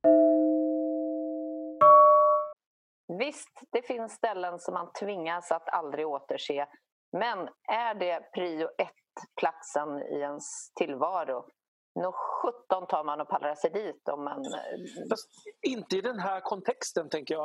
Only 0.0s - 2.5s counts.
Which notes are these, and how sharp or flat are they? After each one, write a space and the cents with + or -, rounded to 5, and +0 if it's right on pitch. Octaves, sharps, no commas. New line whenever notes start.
D#4 +0 C5 +0 E5 +0
D5 +45 C#6 +25 E6 +0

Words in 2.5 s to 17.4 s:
Visst, det finns ställen som man tvingas att aldrig återse. Men är det prio ett-platsen i ens tillvaro Nog sjutton tar man och pallrar sig dit om man... Eh, Fast inte i den här kontexten tänker jag.